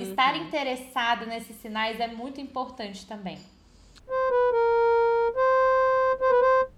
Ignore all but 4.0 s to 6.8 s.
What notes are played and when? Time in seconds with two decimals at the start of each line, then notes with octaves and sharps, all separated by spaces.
4.10 C5
4.31 B4
4.52 A#4
5.36 C5
6.21 C5
6.30 B4
6.41 C5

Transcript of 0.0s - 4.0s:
estar interessado nesses sinais é muito importante também.